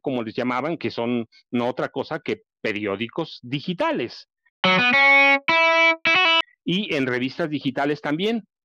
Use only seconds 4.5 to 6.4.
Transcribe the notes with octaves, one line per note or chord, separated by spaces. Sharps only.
F#3
B3
C#4
E4
E4
F#4
E4